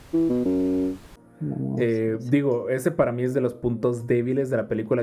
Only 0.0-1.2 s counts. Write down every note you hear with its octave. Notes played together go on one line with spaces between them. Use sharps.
E3
B2
F#2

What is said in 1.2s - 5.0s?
No, Eh, digo, ese para mí es de los puntos débiles de la película.